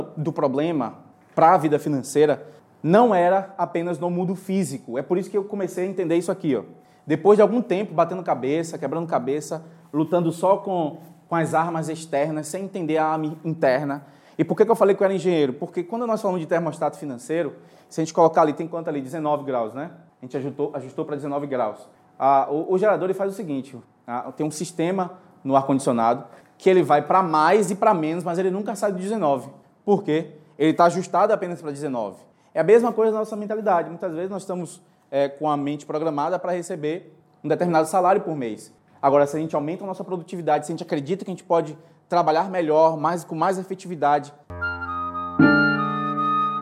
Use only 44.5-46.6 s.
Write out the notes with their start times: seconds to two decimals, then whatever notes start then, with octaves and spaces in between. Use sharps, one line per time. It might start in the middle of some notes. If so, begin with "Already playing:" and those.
Already playing: F2
44.61 F6
44.80 F6
44.87 D#6
45.13 D#6
45.39 D3 G#3 D4 F6
45.78 D#6
46.17 D#6